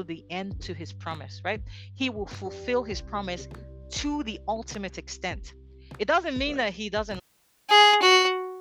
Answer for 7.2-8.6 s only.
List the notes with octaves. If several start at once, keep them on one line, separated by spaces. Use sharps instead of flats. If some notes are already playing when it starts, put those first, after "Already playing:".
G#4
F#4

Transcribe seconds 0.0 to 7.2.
the end to His promise, right? He will fulfill His promise to the ultimate extent. It doesn't mean that He doesn't